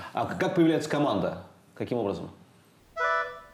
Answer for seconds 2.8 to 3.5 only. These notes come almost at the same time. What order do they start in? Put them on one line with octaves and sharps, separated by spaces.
E5 B4 D5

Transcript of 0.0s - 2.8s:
А как появляется команда? Каким образом?